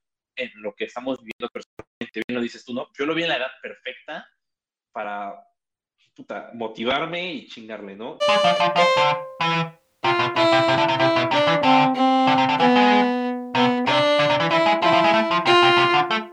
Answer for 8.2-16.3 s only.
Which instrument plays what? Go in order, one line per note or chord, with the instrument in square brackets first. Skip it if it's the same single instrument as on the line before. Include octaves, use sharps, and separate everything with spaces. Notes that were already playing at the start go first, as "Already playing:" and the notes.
Already playing: [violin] D5
[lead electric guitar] G#3
F3
F3
[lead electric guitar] F3 [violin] C5
[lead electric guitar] D3
E3
[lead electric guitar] C3 [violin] F4
[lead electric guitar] B2
[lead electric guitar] B2 [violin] E4
[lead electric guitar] C3
C3
D3
C3
[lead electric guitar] C3 [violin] E4
[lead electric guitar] B2
[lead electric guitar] C3 [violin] D4
[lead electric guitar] E3
[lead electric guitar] D3 [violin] C4
[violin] C4
[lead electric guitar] D3
C3
D3
[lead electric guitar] E3 [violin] B3
[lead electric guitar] G#3
[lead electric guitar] C3 [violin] B3
[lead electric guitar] C3 [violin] D4
[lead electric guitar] D3
C3
E3
[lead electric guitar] E3 [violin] E4
[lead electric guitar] G#3
[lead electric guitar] F3 [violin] E4
[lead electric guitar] F3
G#3
A3
F3
[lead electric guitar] C3 [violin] F4
[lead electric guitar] C3
C3
D3
A3